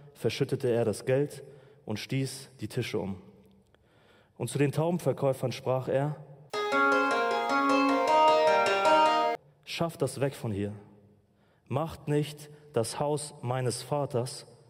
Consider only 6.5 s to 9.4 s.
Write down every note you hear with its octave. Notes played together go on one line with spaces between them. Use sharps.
G#4
C#4
C5
A#3
G#4
C#4
C5
A#3
D#4
A#3
G3
G3
D#4
A#3